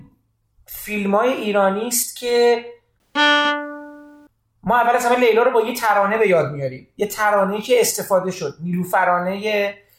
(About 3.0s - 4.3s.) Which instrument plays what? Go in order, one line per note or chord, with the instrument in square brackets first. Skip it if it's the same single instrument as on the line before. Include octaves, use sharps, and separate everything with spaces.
[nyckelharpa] D4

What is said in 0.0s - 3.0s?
فیلم های ایرانی است که